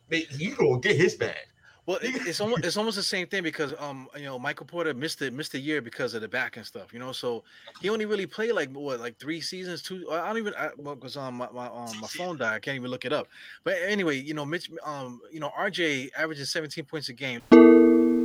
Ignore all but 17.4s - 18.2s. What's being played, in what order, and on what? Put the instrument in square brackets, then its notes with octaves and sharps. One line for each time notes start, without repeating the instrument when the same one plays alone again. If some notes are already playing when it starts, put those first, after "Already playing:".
[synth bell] B3 E4 A4 A#4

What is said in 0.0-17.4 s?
He gonna get his bag. Well, it's almost it's almost the same thing because um you know Michael Porter missed it missed a year because of the back and stuff you know? So he only really played like what like three seasons two I don't even I, well because um my my, um, my phone died I can't even look it up. But anyway you know Mitch um you know RJ averages 17 points a game.